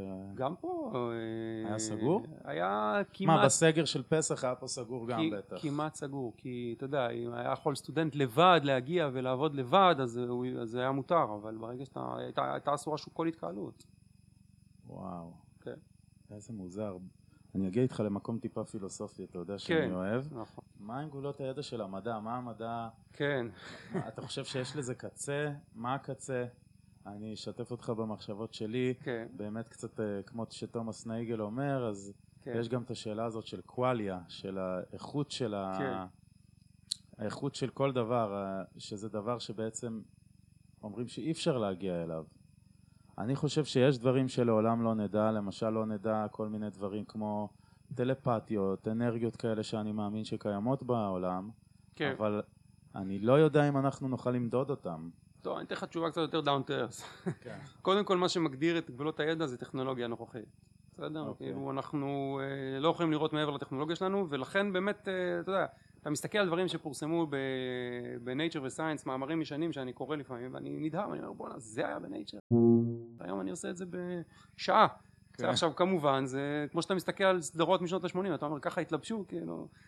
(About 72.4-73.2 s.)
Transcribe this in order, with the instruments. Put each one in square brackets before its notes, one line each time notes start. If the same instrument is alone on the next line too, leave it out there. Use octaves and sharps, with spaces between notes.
[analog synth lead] A#2